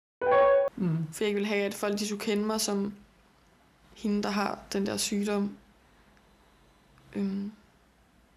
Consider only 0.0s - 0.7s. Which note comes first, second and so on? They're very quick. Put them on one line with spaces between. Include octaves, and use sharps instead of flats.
B4 G5 C#5